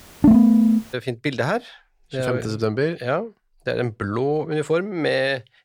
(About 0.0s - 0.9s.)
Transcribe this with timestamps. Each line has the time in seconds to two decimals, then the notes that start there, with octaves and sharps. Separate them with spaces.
0.24 D4
0.27 A3
0.31 C4
0.34 B3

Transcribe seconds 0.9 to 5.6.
fint bilde her. Er- 25. september. Ja, det er en blå uniform med